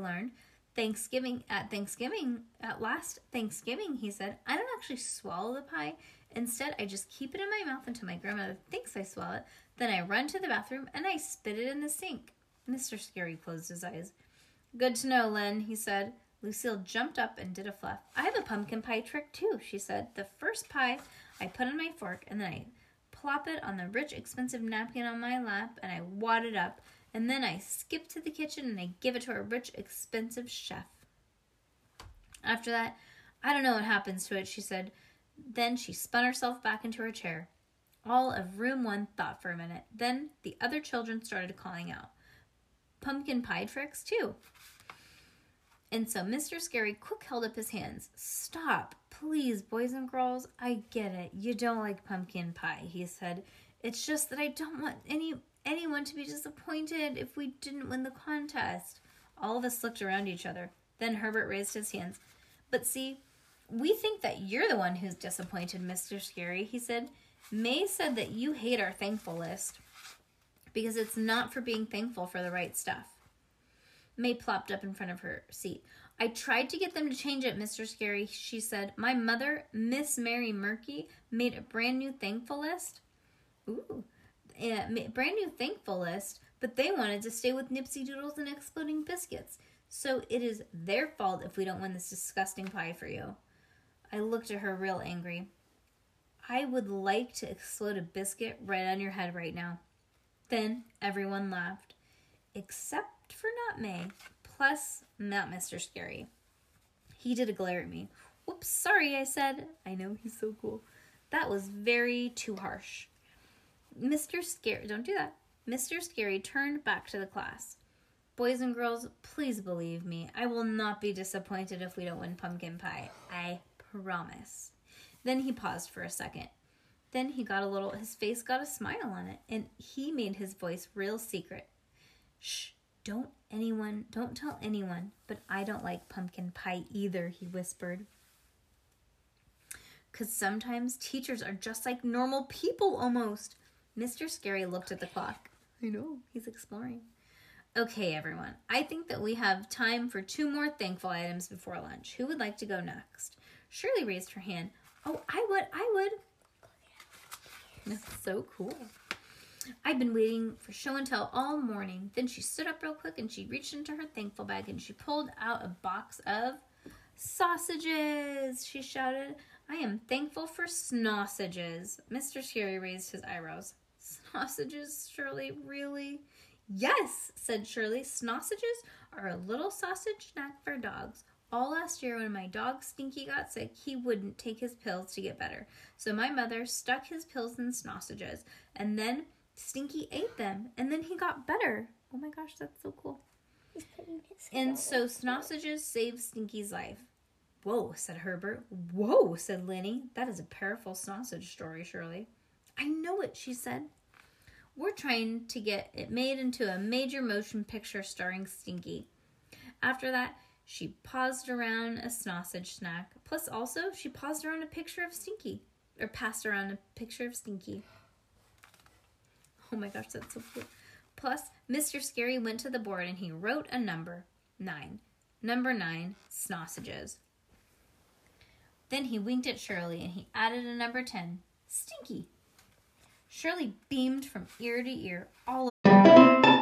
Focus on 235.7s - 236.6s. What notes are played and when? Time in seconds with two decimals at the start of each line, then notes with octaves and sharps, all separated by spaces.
235.85 G3
236.05 E4
236.16 C4
236.44 A5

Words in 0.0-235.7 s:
learned. Thanksgiving, at Thanksgiving, at last Thanksgiving, he said, I don't actually swallow the pie. Instead, I just keep it in my mouth until my grandmother thinks I swallow it. Then I run to the bathroom and I spit it in the sink. Mr. Scary closed his eyes. Good to know, Len, he said. Lucille jumped up and did a fluff. I have a pumpkin pie trick too, she said. The first pie I put on my fork and then I plop it on the rich, expensive napkin on my lap and I wad it up. And then I skip to the kitchen and I give it to a rich, expensive chef. After that, I don't know what happens to it, she said. Then she spun herself back into her chair. All of room one thought for a minute. Then the other children started calling out. Pumpkin pie tricks, too. And so Mr. Scary quick held up his hands. Stop, please, boys and girls. I get it. You don't like pumpkin pie, he said. It's just that I don't want any anyone to be disappointed if we didn't win the contest. All of us looked around each other. Then Herbert raised his hands. But see, we think that you're the one who's disappointed, Mr. Scary, he said. May said that you hate our thankful list because it's not for being thankful for the right stuff. May plopped up in front of her seat. I tried to get them to change it, Mr. Scary, she said. My mother, Miss Mary Murky, made a brand new thankful list. Ooh, a brand new thankful list, but they wanted to stay with Nipsey Doodles and exploding biscuits. So it is their fault if we don't win this disgusting pie for you. I looked at her real angry. I would like to explode a biscuit right on your head right now. Then everyone laughed, except for not May, plus not Mr. Scary. He did a glare at me. Whoops, sorry, I said. I know he's so cool. That was very too harsh. Mr. Scary, don't do that. Mr. Scary turned back to the class. Boys and girls, please believe me. I will not be disappointed if we don't win pumpkin pie. I promise. Then he paused for a second. Then he got a little, his face got a smile on it, and he made his voice real secret. Shh, don't anyone, don't tell anyone, but I don't like pumpkin pie either, he whispered. Because sometimes teachers are just like normal people almost. Mr. Scary looked at the clock. I know, he's exploring. Okay, everyone, I think that we have time for two more thankful items before lunch. Who would like to go next? Shirley raised her hand. Oh, I would, I would. That's so cool. I've been waiting for show and tell all morning. Then she stood up real quick and she reached into her thankful bag and she pulled out a box of sausages. She shouted, I am thankful for Snausages. Mr. Scary raised his eyebrows. Sausages, Shirley, really? Yes, said Shirley. Sausages are a little sausage snack for dogs. All last year, when my dog Stinky got sick, he wouldn't take his pills to get better. So my mother stuck his pills in sausages, and then Stinky ate them, and then he got better. Oh my gosh, that's so cool. He's putting his And so sausages saved Stinky's life. Whoa, said Herbert. Whoa, said Lennie. That is a powerful sausage story, Shirley. I know it, she said. We're trying to get it made into a major motion picture starring Stinky. After that, she paused around a sausage snack. Plus, also, she paused around a picture of Stinky. Or passed around a picture of Stinky. Oh my gosh, that's so cool. Plus, Mr. Scary went to the board and he wrote a number nine. Number nine, sausages. Then he winked at Shirley and he added a number 10, Stinky. Shirley beamed from ear to ear. All